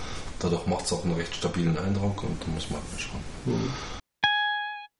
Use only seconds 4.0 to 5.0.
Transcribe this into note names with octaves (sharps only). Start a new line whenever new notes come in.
G#5